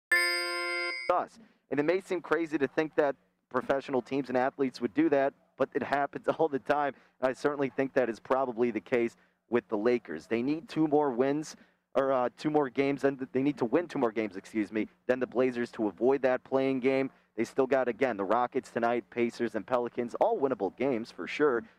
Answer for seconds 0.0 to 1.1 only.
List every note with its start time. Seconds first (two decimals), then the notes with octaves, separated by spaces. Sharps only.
0.12 F4 C5 A6 C7 C#7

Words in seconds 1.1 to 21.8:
us. And it may seem crazy to think that professional teams and athletes would do that, but it happens all the time. And I certainly think that is probably the case with the Lakers. They need two more wins or uh, two more games, and they need to win two more games, excuse me, than the Blazers to avoid that play-in game. They still got, again, the Rockets tonight, Pacers, and Pelicans, all winnable games for sure.